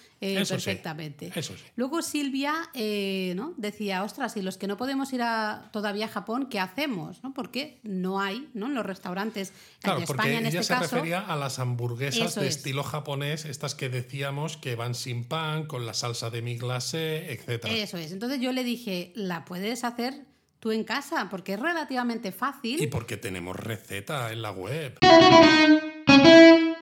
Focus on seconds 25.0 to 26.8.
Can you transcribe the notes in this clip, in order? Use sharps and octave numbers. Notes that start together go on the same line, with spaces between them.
F#4
E4
F#4
E4
D#4
C#4
E4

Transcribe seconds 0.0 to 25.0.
eh, Eso sí, perfectamente. eso sí. Luego Silvia eh, ¿no? decía, ostras, y los que no podemos ir a, todavía a Japón, ¿qué hacemos? ¿no? Porque no hay, ¿no? En los restaurantes Claro, en porque España en ella este se caso. refería a las hamburguesas de es. estilo japonés, estas que decíamos que van sin pan, con la salsa de mi glacé, etc. Eso es. Entonces yo le dije, la puedes hacer tú en casa, porque es relativamente fácil. Y porque tenemos receta en la web.